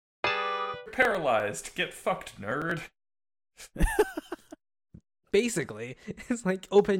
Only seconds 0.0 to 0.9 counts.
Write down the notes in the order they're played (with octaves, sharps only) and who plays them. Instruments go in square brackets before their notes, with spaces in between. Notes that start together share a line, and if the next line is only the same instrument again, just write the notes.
[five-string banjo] G3 [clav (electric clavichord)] G#4 A5 [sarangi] B4 [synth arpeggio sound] D6 D#6